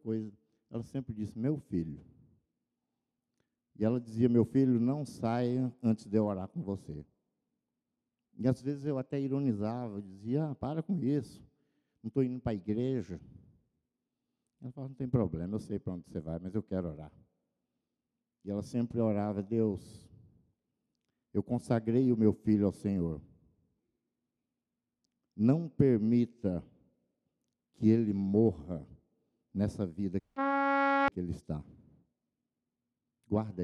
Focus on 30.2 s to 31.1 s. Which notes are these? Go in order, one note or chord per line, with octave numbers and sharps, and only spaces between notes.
C#4